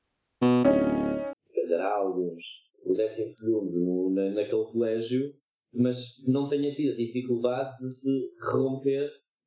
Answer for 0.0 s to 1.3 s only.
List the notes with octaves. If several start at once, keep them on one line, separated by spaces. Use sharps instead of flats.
B2
D1 C#4 D#4 C#5